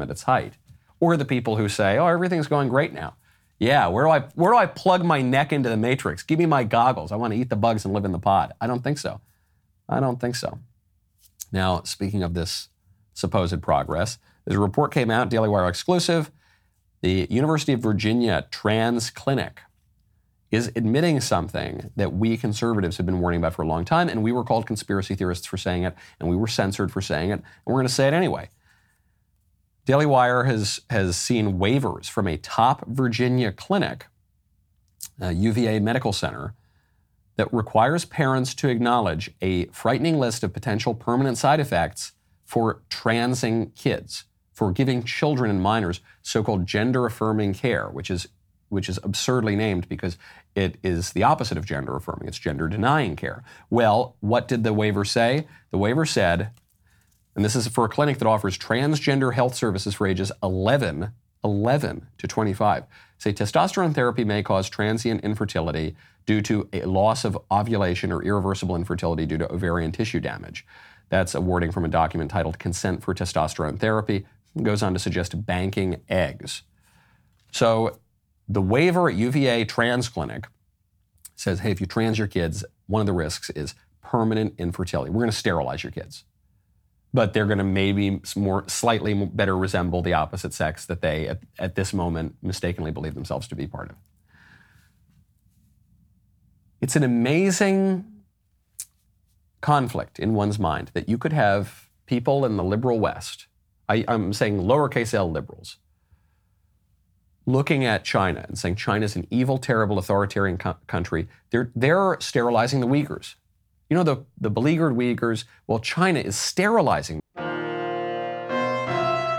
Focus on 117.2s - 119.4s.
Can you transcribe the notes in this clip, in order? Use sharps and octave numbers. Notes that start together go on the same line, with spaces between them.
D#2 A#2 F3
B2 C5
C2 F#3 F4 E5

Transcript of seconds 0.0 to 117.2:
at its height, or the people who say, oh, everything's going great now. Yeah, where do I where do I plug my neck into the matrix? Give me my goggles. I want to eat the bugs and live in the pod. I don't think so. I don't think so. Now, speaking of this supposed progress, a report came out, Daily Wire exclusive, the University of Virginia Trans Clinic is admitting something that we conservatives have been warning about for a long time, and we were called conspiracy theorists for saying it, and we were censored for saying it, and we're going to say it anyway. Daily Wire has, has seen waivers from a top Virginia clinic, uh, UVA Medical Center, that requires parents to acknowledge a frightening list of potential permanent side effects for transing kids for giving children and minors so-called gender-affirming care, which is which is absurdly named because it is the opposite of gender affirming. It's gender denying care. Well, what did the waiver say? The waiver said, and this is for a clinic that offers transgender health services for ages 11, 11 to 25. Say testosterone therapy may cause transient infertility due to a loss of ovulation or irreversible infertility due to ovarian tissue damage. That's a wording from a document titled Consent for Testosterone Therapy, goes on to suggest banking eggs. So the waiver at UVA Trans Clinic says, hey, if you trans your kids, one of the risks is permanent infertility. We're going to sterilize your kids. but they're going to maybe more slightly better resemble the opposite sex that they at, at this moment mistakenly believe themselves to be part of. It's an amazing conflict in one's mind that you could have people in the liberal West, I, am saying lowercase l liberals, looking at China and saying China's an evil, terrible, authoritarian co- country. They're, they're sterilizing the Uyghurs. You know, the, the beleaguered Uyghurs, well, China is sterilizing